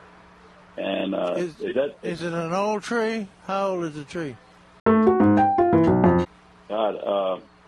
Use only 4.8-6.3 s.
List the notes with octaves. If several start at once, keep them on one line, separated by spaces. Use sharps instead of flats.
A3
F#4
G#2
G5
F4
E3
B1
F2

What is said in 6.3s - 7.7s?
God, uh,